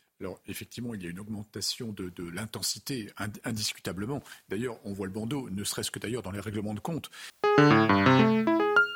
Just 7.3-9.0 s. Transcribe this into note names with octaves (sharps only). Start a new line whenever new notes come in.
G#4
D3
A2
G2
C3
A3
E4
G#4
F6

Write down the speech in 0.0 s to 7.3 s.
Alors effectivement, il y a une augmentation de, l'intensité, indiscutablement. D'ailleurs, on voit le bandeau, ne serait-ce que d'ailleurs dans les règlements de compte.